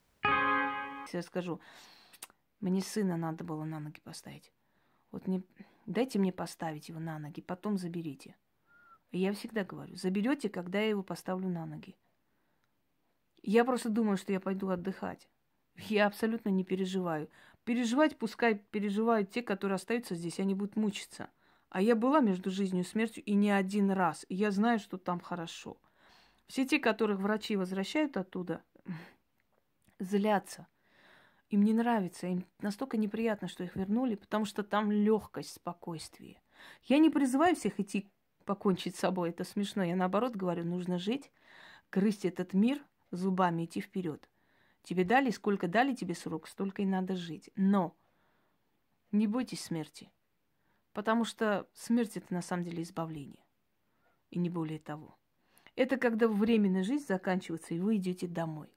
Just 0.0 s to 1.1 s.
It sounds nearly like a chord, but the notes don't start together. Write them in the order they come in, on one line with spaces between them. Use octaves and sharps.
G#4 C#4 C5